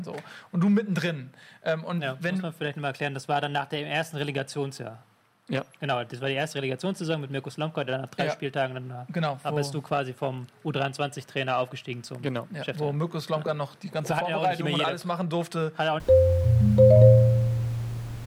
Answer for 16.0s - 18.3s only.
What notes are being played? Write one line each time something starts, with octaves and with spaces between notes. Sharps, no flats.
F2 C5
F2
A#2
G#3
A#2 C5
D#5
A#2
C5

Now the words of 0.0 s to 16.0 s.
So. Und du mittendrin. Ähm, und Ja, wenn muss man vielleicht mal erklären, das war dann nach dem ersten Relegationsjahr. Ja. Genau, das war die erste Relegationssaison mit Mirko Slomka, der nach drei Ja. Spieltagen dann war. Genau, Da bist du quasi vom U23-Trainer aufgestiegen zum Genau. Ja, Chef. wo Mirko Slomka noch die ganze hat ja Vorbereitung und alles machen durfte Hat auch